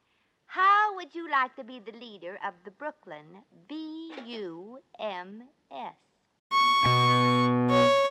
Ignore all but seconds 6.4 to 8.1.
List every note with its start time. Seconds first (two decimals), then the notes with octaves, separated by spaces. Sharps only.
6.53 C#6
6.85 B2
7.70 C#5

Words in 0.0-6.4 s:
how would you like to be the leader of the Brooklyn B U M S?